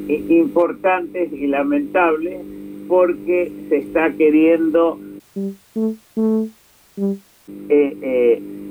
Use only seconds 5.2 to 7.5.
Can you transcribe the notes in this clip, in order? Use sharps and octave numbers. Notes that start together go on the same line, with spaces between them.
G3
A3
A3
G3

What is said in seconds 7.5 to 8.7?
eh,